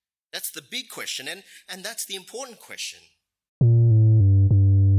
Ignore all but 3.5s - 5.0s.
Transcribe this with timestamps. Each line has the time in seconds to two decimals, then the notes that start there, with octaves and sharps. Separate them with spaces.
3.61 A#2
3.91 A2
4.20 G2
4.51 G2